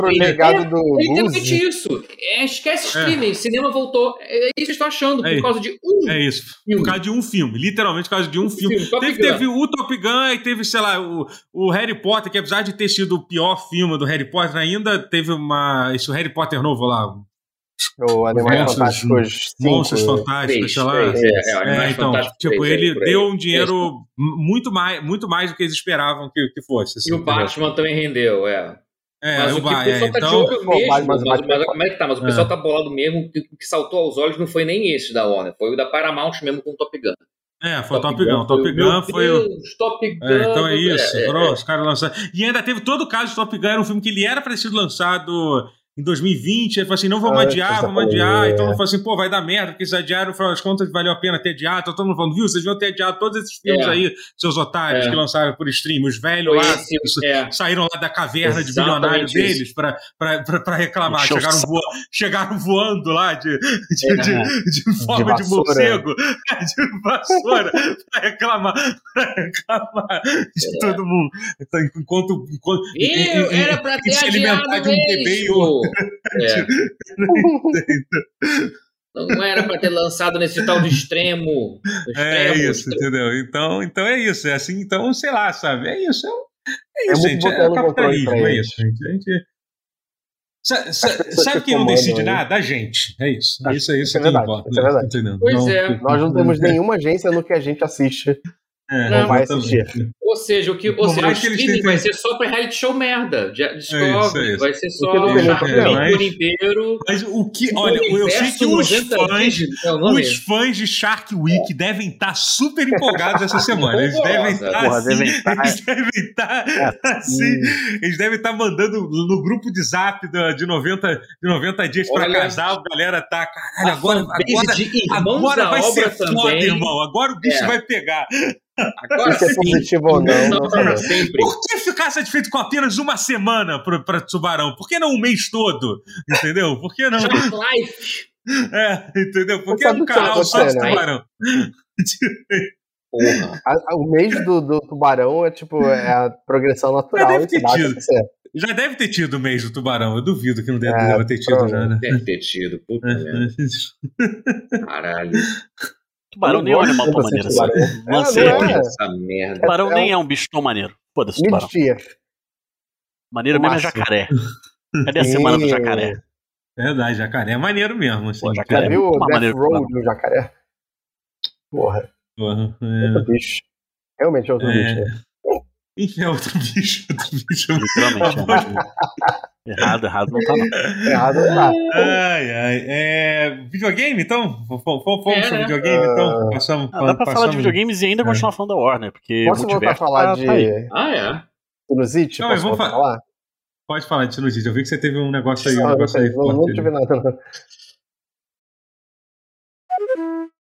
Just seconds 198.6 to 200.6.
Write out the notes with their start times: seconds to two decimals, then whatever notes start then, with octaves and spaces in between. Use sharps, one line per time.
199.90 F#5
199.99 G#4
200.08 C5
200.16 E4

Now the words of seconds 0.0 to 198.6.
pro legado do É literalmente isso. É, esquece streaming. Cinema voltou. É isso que eles estão achando, É por isso. causa de um É isso. filme. Por causa de um filme. Literalmente por causa de um filme. filme, Top Teve, teve o Top Gun e teve, sei lá, o, o Harry Potter, que apesar de ter sido o pior filme do Harry Potter, ainda teve uma. Esse Harry Potter novo lá. O Animais Monstros- Fantásticos 5. Monstros Fantásticos, sei lá. é, é, É, então, tipo, três, é, ele deu um dinheiro muito mais, muito mais do que eles esperavam que, que fosse. assim, E o entendeu? Batman também rendeu, é. É, mas o o que o Ba- é, pessoal tá de então, olho Pô, mesmo, mas- mas, mas- mas como é que tá? Mas o É. pessoal tá bolado mesmo, que- o que saltou aos olhos não foi nem esse da Warner, foi o da Paramount mesmo com o Top Gun. é, foi o Top Gun. Top foi o- Gun foi o. Deus, Top Gun. É, então é isso. é, é. os caras lançaram. E ainda teve todo o caso de Top Gun, era um filme que ele era para ter sido lançado em 2020, aí falou assim, não vamos Ah, adiar, vamos adiar. Então é. eu falei assim, pô, vai dar merda, porque se adiar, no final das contas, valeu a pena ter adiado. Então todo mundo falando, viu, vocês deviam ter adiado todos esses filmes É. aí, seus otários É. que lançaram por stream, os velhos Foi lá, esse, é. saíram lá da caverna de Exatamente bilionário isso. deles pra reclamar. Chegaram, voa, chegaram voando lá de, de, É. de, de forma de, vassoura. morcego, de vassoura, pra reclamar, pra reclamar de todo mundo. Então, Enquanto. enquanto Eu era pra ter se alimentar adiado de um bebê e. É. Não era pra ter lançado nesse tal de extremo. É extremo, isso, entendeu? Então, então é isso, é assim, então, sei lá, sabe? É isso, é, é É isso, muito gente. É capitalismo, é isso, gente. A gente- Sa- sa- sabe que quem não decide aí. nada? A gente. É isso. É isso, é isso Isso é que verdade, importa. isso é verdade. Pois é. Nós não temos nenhuma agência no que a gente assiste. É, Não vai assistir. Ou seja, o que, ou seja, o streaming tentem- vai ser só pra reality show merda. De- É Discovery, isso, é isso. vai ser só tem Shark inteiro. Mas o que, olha, eu sei que os fãs, É o nome? os fãs de Shark Week devem estar super empolgados essa semana. Eles devem estar porra, assim, devem estar- eles devem estar assim, eles devem estar mandando no grupo de Zap de 90, de 90 dias para Olha, casal, a galera tá, caralho, agora, agora, agora vai ser foda, também. irmão. Agora o bicho É. vai pegar. Agora Se é sim. positivo ou não, não Não, sempre. Por que ficar satisfeito com apenas uma semana para Tubarão? Por que não um mês todo? Entendeu? Por que não? Life. É, entendeu? Por que um tá canal só de acontecendo, Tubarão? Porra. O mês do, do tubarão é tipo é a progressão natural. deve Isso ter tido. Já deve ter tido o mês do Tubarão. Eu duvido que não deve, É, ter tido já, né? Deve ter tido. Puta merda. Caralho. Tubarão nem animal gosto tão maneiro assim. tubarão. É, é. É nem é um bicho tão maneiro. Foda-se, tubarão. Maneiro mesmo é jacaré. Cadê a semana do jacaré? Verdade, jacaré é maneiro mesmo. Assim, Pô, Já jacaré. Viu o Death Road do jacaré? Porra, porra, outro é. bicho. Realmente é outro É. bicho. Enfim, é outro bicho, outro bicho. Literalmente. é. Errado, errado não tá não. Errado não tá. Ai, ai. É, videogame, então? Fomos É, sobre né? videogame, então? Passamos, Ah, dá pra falar de videogames e ainda É. continuar falando da Warner, porque Posso voltar a multiverso falar tá- de tá aí. Ah, é? sinusite? Não, Posso mas vamos voltar a falar? Pode falar de sinusite. Eu vi que você teve um negócio aí. Um negócio aí não, não tive nada.